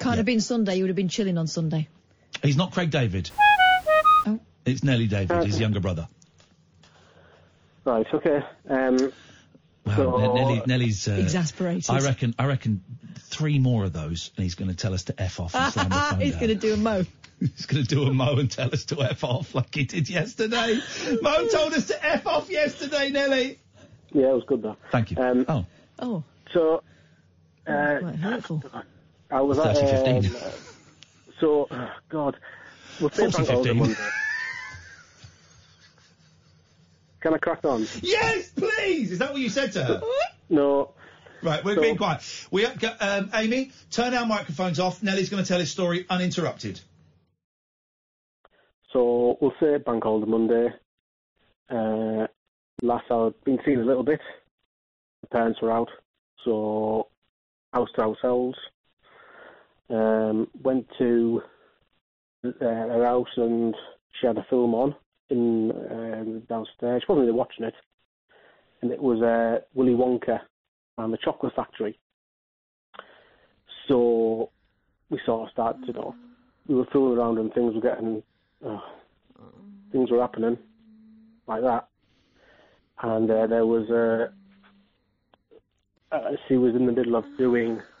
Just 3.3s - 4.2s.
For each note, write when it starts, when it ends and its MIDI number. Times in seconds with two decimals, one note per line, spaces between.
3.38 3.57 80
3.58 3.75 78
3.86 4.00 75
4.04 4.18 87